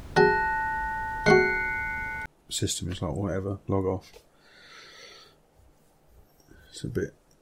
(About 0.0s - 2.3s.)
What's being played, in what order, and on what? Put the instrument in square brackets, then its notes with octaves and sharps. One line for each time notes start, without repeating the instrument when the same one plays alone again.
[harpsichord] F#3 G#4 [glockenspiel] A5 F#6 A#6
[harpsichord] G#3 A3 F#4 [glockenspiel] F#6 C7 C#7